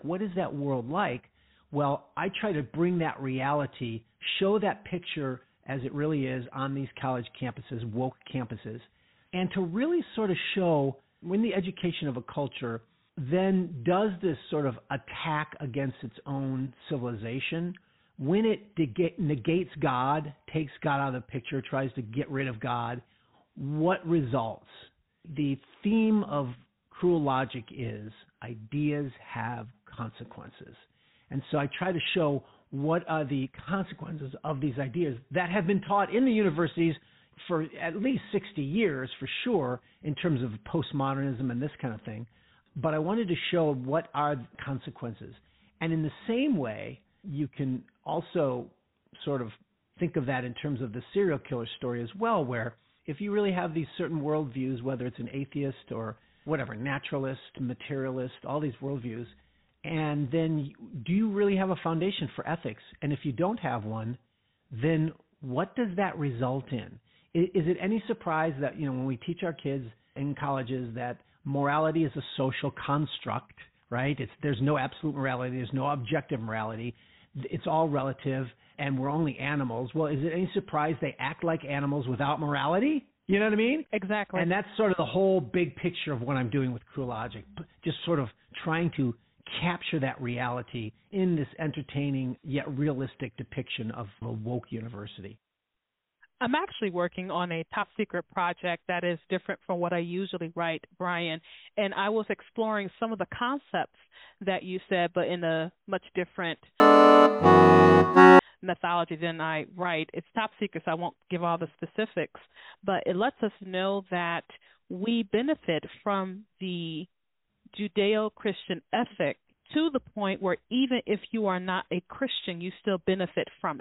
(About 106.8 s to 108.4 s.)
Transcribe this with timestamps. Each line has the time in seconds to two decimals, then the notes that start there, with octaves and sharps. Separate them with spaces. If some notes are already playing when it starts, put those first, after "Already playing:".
Already playing: G#3 B3 D4 A4 D5
107.41 F#2 E3 B3 F#4
108.15 F#3 C#4 F#4